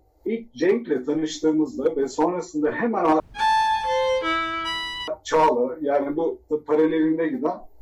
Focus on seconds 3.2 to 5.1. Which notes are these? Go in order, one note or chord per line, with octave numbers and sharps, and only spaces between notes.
G#5 A5
C5
E4
B5